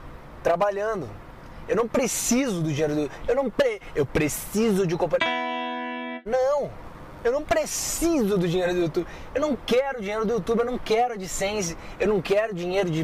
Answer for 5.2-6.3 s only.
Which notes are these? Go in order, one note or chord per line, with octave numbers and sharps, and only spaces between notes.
B3 E4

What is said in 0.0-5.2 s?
trabalhando. Eu não preciso do dinheiro do. Eu não pre, eu preciso de comprar.